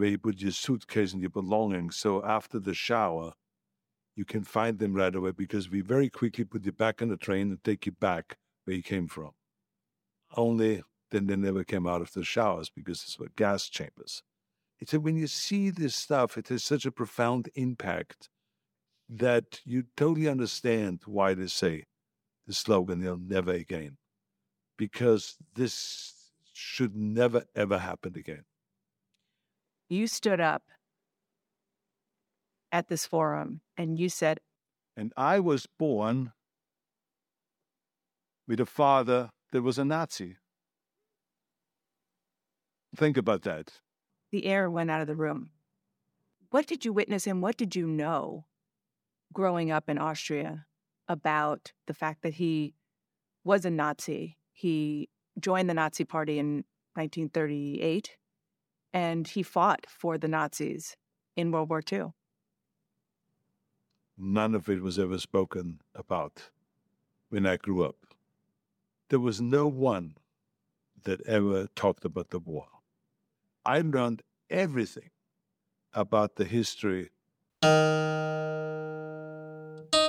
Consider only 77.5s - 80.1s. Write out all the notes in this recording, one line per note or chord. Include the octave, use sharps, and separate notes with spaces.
D#3
D#4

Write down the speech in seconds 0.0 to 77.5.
where you put your suitcase and your belongings. So after the shower, you can find them right away because we very quickly put you back on the train and take you back where you came from. Only then they never came out of the showers because these were gas chambers. It's a, when you see this stuff, it has such a profound impact that you totally understand why they say the slogan, they'll never again because this should never, ever happen again. You stood up at this forum and you said, And I was born with a father that was a Nazi. Think about that. The air went out of the room. What did you witness and what did you know growing up in Austria about the fact that he was a Nazi he joined the Nazi Party in 1938 and he fought for the Nazis in World War II. None of it was ever spoken about when I grew up. There was no one that ever talked about the war. I learned everything about the history